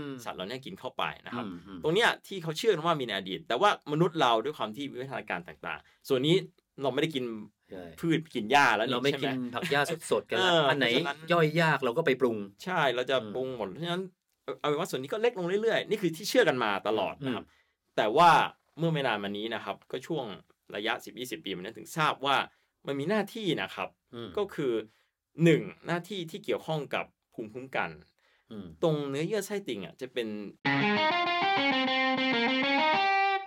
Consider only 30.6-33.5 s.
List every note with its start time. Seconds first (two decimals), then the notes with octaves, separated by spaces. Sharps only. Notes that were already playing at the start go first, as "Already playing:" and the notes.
30.66 C#3
30.81 G#3
30.96 D#4
31.11 F4
31.26 F4
31.42 G4
31.57 C#4
31.72 C4
31.87 C4
32.18 C4
32.33 A#3
32.48 C4
32.63 C#4
32.78 D#4
32.93 G4